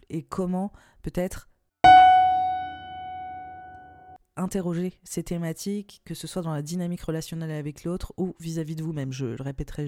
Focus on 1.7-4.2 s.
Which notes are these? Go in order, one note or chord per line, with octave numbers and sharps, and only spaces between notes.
F#5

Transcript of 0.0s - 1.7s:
et comment peut-être